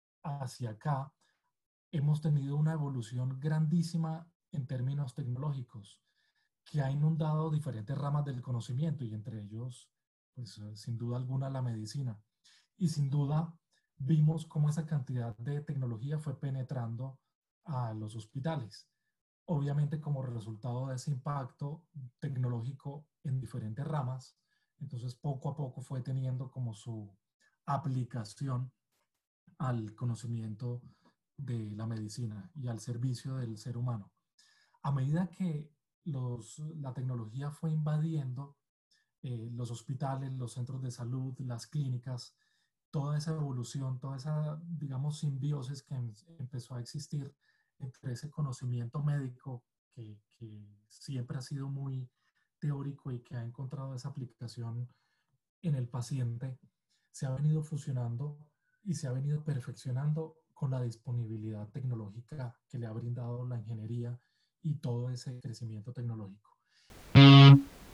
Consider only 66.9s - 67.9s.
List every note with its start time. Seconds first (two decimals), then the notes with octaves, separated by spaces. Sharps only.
67.16 C#3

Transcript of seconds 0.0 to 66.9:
hacia acá hemos tenido una evolución grandísima en términos tecnológicos que ha inundado diferentes ramas del conocimiento y entre ellos, pues eh, sin duda alguna, la medicina. Y sin duda vimos cómo esa cantidad de tecnología fue penetrando a los hospitales obviamente como resultado de ese impacto tecnológico en diferentes ramas, entonces poco a poco fue teniendo como su aplicación al conocimiento de la medicina y al servicio del ser humano. A medida que la tecnología fue invadiendo eh, los hospitales, los centros de salud, las clínicas, toda esa evolución, toda esa, digamos, simbiosis que em, empezó a existir entre ese conocimiento médico que, siempre ha sido muy teórico y que ha encontrado esa aplicación en el paciente, se ha venido fusionando y se ha venido perfeccionando con la disponibilidad tecnológica que le ha brindado la ingeniería y todo ese crecimiento tecnológico.